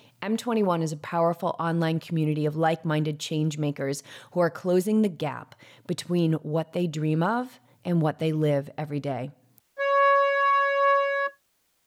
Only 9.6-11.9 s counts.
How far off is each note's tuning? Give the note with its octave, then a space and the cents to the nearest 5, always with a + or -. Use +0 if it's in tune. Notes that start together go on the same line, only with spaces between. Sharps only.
C#5 +10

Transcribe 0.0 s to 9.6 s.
M21 is a powerful online community of like minded change makers who are closing the gap between what they dream of and what they live every day.